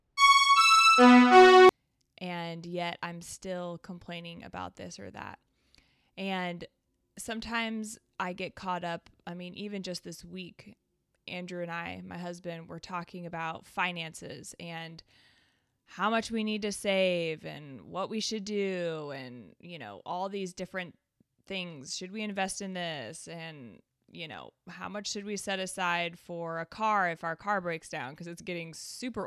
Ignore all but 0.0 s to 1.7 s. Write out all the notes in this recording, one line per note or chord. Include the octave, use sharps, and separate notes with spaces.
C#6
E6
B3
F#4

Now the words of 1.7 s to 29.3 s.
and yet I'm still complaining about this or that. And sometimes I get caught up. I mean, even just this week, Andrew and I, my husband, were talking about finances and how much we need to save and what we should do and, you know, all these different things. Should we invest in this? And, you know, how much should we set aside for a car if our car breaks down because it's getting super